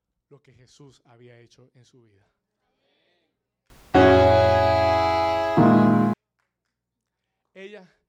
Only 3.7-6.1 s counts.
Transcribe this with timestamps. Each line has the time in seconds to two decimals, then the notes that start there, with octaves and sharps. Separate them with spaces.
3.94 F2 A2 C#4 E4 F#4 G#4
5.57 A#2 D#3 G#3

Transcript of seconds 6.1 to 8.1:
Ella,